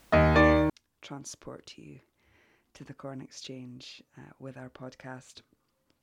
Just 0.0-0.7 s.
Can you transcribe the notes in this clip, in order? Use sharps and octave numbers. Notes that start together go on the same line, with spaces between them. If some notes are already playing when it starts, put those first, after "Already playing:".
D#2 D#5
D#3 D5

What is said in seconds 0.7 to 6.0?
transport you to the Corn Exchange uh, with our podcast.